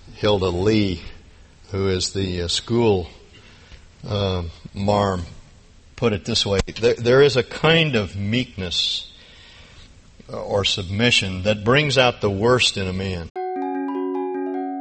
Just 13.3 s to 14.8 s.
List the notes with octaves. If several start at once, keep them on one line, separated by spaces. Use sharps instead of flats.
F#4 F#5
C#4
G#5
C#4
B5
F#4
F#4 G#5
C#4
E5
C#4 F#5